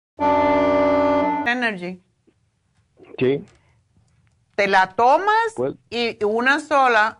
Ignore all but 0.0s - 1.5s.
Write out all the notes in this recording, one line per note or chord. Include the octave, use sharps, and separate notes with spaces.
F#2 D4